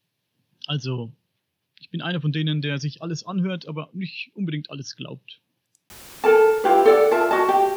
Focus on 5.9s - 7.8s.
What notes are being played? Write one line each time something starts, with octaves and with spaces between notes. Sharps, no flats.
A4 A#4 A5
E4 F4 G4 B4
A4 D5 F#5
F4 A#4 E5 A5
F#4 D#5 A5
G4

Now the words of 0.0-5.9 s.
Also, ich bin einer von denen, der sich alles anhört, aber nicht unbedingt alles glaubt.